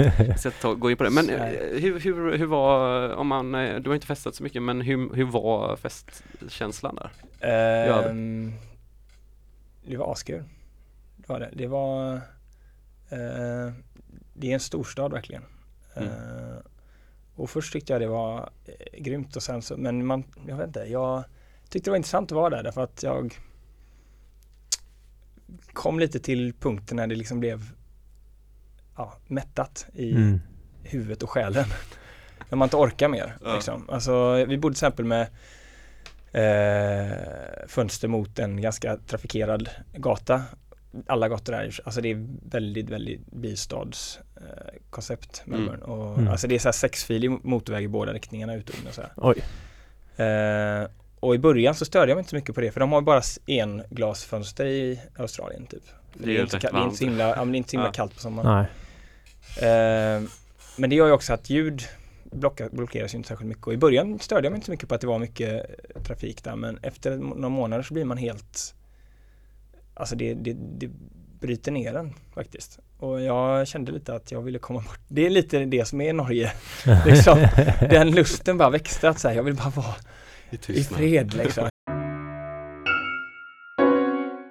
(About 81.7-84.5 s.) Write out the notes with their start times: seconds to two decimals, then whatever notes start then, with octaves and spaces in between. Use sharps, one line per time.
81.87 D2
82.86 E6 F6 C#7 E7 F7
83.78 C4 C#4 F#4 B4 C#5